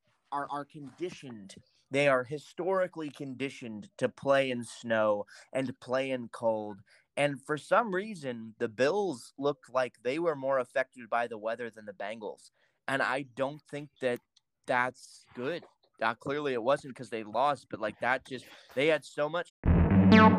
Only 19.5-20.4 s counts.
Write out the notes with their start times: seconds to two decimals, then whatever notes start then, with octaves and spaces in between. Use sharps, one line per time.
19.65 D#1 F2
19.91 G2 F#3
20.12 A3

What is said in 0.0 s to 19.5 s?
are are conditioned they are historically conditioned to play in snow and play in cold. And for some reason, the Bills looked like they were more affected by the weather than the Bengals. And I don't think that that's good. Uh, clearly, it wasn't because they lost, but like that, just they had so much